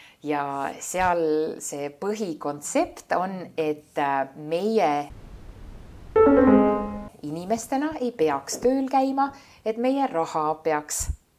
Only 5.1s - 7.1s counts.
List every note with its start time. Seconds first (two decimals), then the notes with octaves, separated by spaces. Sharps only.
6.16 A4
6.26 C#4
6.37 C4
6.47 G#3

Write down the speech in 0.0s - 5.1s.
ja seal see põhikontsept on, et äh, meie